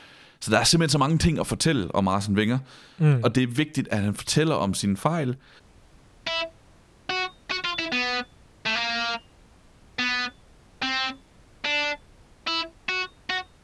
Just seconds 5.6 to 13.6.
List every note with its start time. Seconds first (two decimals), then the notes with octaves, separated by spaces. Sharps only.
6.27 E4
7.10 F#4
7.51 F#4
7.65 F4
7.79 E4
7.92 B3
8.66 A3
8.75 A#3
9.99 B3
10.82 C4
11.65 D4
12.48 E4
12.89 F#4
13.30 F#4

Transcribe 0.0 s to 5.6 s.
så der er simpelthen så mange ting at fortælle om Arsene Wenger, Mm. og det er vigtigt, at han fortæller om sine fejl.